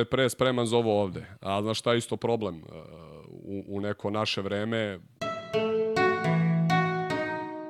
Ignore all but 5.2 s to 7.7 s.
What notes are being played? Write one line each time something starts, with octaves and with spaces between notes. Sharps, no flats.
E5
A3
F#4
E3
F#4
D#4